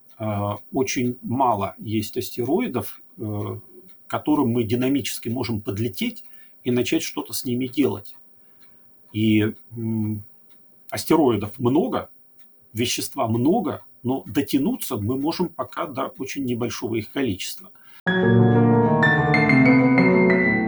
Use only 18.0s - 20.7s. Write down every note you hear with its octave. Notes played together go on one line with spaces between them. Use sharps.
F#3 G#6
A#2
D3
A#3
A3
D#3
D3 A6
D3
A3 C7
C3 C7
B3 C#7
B3
F#3 C7
A3
A3 B6
A2